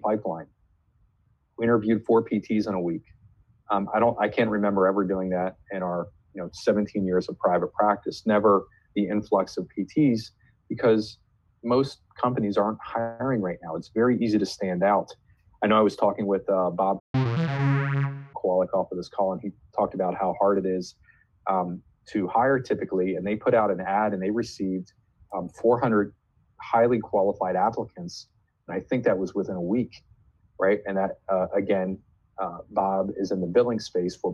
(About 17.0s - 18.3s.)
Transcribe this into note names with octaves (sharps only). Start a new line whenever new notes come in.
C3
A#2
E3
C#3
C#3